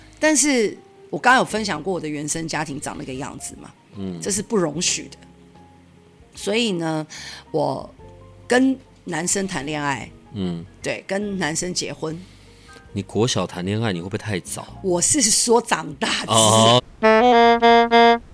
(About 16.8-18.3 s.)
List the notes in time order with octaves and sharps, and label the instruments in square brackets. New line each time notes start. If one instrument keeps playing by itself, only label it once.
[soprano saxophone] A3
B3
A#3
A#3
A#3